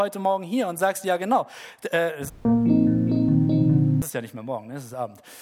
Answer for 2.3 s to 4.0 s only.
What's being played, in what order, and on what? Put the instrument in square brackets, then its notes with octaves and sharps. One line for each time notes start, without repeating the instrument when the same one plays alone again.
[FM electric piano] A#2 [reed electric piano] A#3
[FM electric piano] F3 C4 D#4
A#2
F3 C4 D#4
[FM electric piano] A#2 [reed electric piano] D#3
[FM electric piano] F3 C4 D#4
[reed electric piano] C3
[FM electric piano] A#2 [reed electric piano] D3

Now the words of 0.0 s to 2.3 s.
heute Morgen hier und sagst, ja genau, äh, es